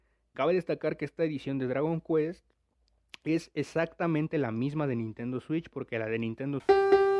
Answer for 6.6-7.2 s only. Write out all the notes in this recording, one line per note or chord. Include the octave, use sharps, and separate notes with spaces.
G4
G4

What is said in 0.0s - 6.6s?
cabe destacar que esta edición de Dragon Quest es exactamente la misma de Nintendo Switch porque la de Nintendo